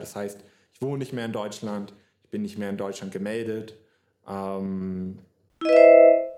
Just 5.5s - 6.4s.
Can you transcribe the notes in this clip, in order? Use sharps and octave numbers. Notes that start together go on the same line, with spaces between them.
E4 B4 C5 D#5 E5